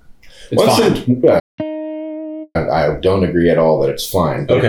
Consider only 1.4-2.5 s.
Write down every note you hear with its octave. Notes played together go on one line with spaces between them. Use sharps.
D#4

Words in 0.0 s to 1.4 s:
it's once fine. it-